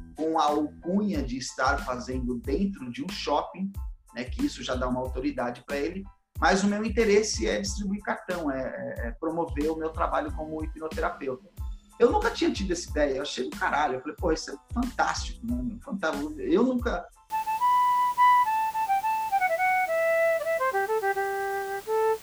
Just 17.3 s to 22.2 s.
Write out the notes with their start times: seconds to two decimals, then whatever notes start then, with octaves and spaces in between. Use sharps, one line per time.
17.31 A5
17.45 A5
17.60 B5
18.16 B5
18.45 A5
18.73 A5
18.87 G5
19.02 A5
19.31 G5
19.39 F#5
19.48 E5
19.57 F#5
19.87 E5
20.39 D5
20.44 E5
20.59 C5
20.72 G4
20.87 A4
21.01 G4
21.15 G4
21.86 A4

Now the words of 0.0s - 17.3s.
com a alcunha de estar fazendo dentro de um shopping, né? que isso já dá uma autoridade para ele. Mas o meu interesse é distribuir cartão, é, é, é promover o meu trabalho como hipnoterapeuta. Eu nunca tinha tido essa ideia, eu achei do caralho. Eu falei, pô, isso é fantástico, mano. Fantástico. Eu nunca.